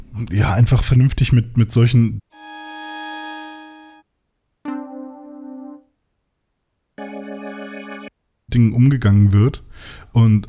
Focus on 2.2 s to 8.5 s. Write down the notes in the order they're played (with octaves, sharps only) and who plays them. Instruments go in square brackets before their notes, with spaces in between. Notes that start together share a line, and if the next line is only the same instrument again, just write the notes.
[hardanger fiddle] D#4 G#5
[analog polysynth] C4 D4
[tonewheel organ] G#3 C#4 D5 F#5 G#5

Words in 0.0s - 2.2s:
ja einfach vernünftig mit, mit solchen